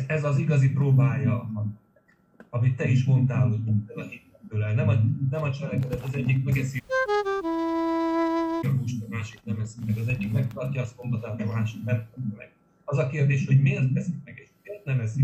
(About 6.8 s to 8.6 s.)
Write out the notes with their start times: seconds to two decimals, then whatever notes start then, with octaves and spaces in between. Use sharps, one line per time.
6.90 C5
7.07 G#4
7.24 G4
7.43 E4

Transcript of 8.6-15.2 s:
a húst, a másik nem eszi meg, az egyik megtartja a szombatát, a másik nem meg. Az a kérdés, hogy miért teszik meg, és miért nem eszi